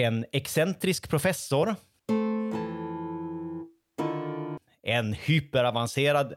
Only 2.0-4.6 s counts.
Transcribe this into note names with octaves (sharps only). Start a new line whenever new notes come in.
A3 C4 C5
F2 E3 A5
D3 D#3 E4 F4 A4